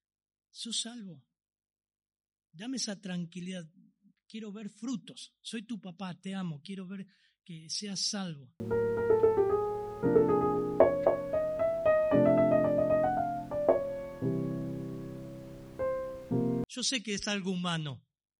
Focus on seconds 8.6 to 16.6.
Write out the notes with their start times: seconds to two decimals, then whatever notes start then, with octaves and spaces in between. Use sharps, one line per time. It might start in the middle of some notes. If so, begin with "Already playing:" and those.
Already playing: A2 F#3 A#3
8.71 A#4
8.97 A#4
9.10 A4
9.23 A4
9.37 G4
9.49 G#4
10.02 C3 F3 A#3 D4 A#4
10.15 A4
10.29 G#4
10.41 G#4
10.54 G#4
10.80 C#5
11.07 C#5
11.33 D#5
11.59 E5
11.86 D#5
12.11 C3 F3 A3 D4 D5
12.25 E5
12.37 E5
12.51 D#5
12.64 D5
12.78 D#5
12.90 D#5
13.03 F#5
13.17 F5
13.51 D5
13.69 C#5
14.21 C3 E3 G3
15.79 C5
16.31 C3 F3 A#3